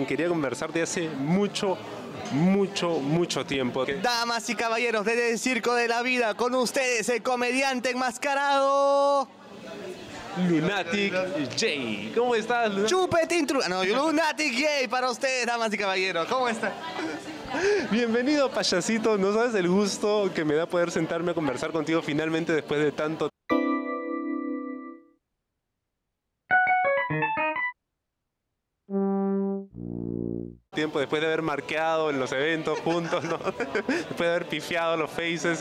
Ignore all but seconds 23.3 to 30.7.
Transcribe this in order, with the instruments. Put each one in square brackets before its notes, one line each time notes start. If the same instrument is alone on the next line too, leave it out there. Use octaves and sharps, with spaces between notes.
[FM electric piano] C4 D4 E4 B4 D6 B6
[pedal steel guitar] F#5
F#5
C#5
B5
D#3
A5
D#4
B5
[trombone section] G3
A#1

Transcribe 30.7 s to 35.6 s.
tiempo, después de haber marqueado en los eventos juntos, ¿no? después de haber pifiado los faces